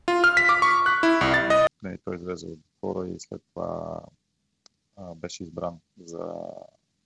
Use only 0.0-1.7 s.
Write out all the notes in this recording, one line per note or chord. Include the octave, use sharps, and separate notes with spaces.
F4
F6
B6
D6
C#6
F#6
E4
C2
A6
D#5